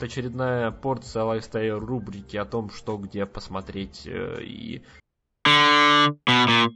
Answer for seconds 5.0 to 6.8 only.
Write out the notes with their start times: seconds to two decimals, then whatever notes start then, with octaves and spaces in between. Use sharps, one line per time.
5.46 D3
6.28 B2
6.48 A#2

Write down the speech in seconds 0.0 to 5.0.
очередная порция лайфстайл рубрики о том, что где посмотреть э, и